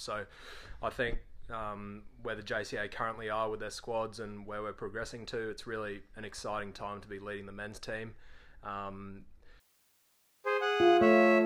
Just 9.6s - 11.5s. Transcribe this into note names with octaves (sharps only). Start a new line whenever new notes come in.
G#4 C5
G#4 F#5
F4
A3 C#5 E5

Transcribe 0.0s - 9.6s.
So I think um, where the JCA currently are with their squads and where we're progressing to, it's really an exciting time to be leading the men's team. Um,